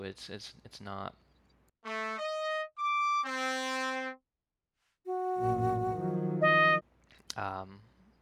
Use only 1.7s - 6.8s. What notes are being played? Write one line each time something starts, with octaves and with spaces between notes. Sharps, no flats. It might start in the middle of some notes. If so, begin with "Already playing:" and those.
A3
D#5
D6
C4
F#4
A1 F#2 A#2
D#3 F3 F#3
D#5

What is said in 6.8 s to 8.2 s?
um,